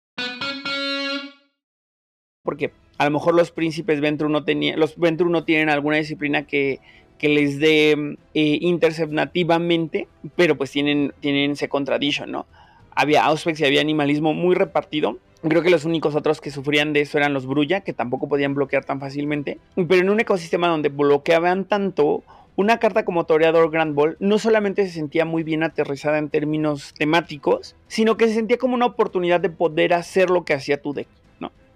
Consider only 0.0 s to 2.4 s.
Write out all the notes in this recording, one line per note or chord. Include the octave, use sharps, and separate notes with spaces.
B3
C#4
C#4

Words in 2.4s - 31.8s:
Porque a lo mejor los príncipes Ventru no tenían, los Ventru no tienen alguna disciplina que, que les dé eh, intercept nativamente, pero pues tienen, tienen Second Tradition, ¿no? Había Auspex y había animalismo muy repartido. Creo que los únicos otros que sufrían de eso eran los Brulla, que tampoco podían bloquear tan fácilmente. Pero en un ecosistema donde bloqueaban tanto, una carta como Toreador Grand Ball no solamente se sentía muy bien aterrizada en términos temáticos, sino que se sentía como una oportunidad de poder hacer lo que hacía tu deck, ¿no?